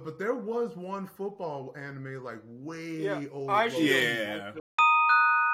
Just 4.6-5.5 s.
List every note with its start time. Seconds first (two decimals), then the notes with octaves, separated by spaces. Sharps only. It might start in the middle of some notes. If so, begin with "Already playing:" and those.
4.78 A#5 D#6 D#7
5.09 D#6 F#6